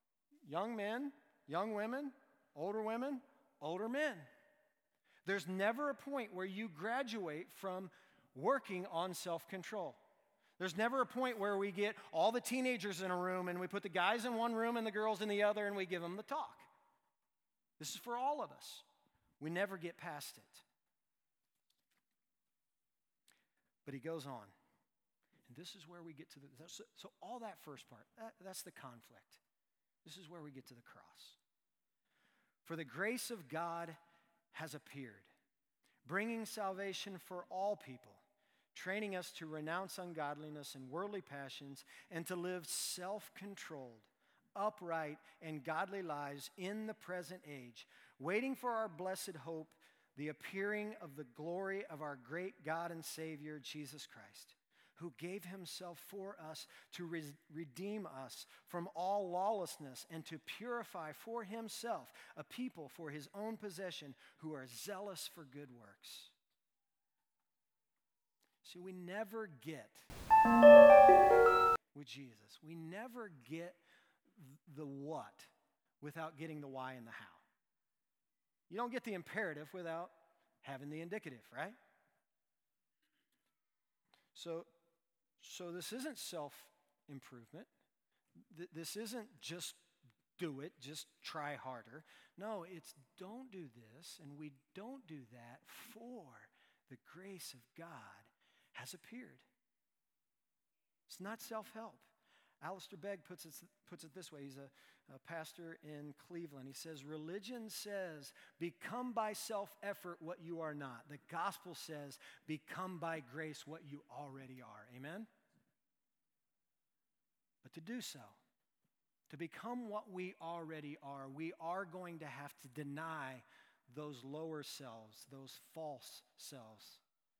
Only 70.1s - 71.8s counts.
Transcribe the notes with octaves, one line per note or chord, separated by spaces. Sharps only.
A5
A#3
D5
C#5
G5
F#4
A#4
E6